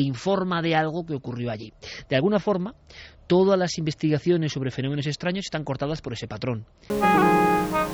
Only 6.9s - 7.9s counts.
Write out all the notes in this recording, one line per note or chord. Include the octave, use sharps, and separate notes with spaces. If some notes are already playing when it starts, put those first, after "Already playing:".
Already playing: G#3 C#4
F#3 G#4
D#3
F#4
F3 G#4
D#4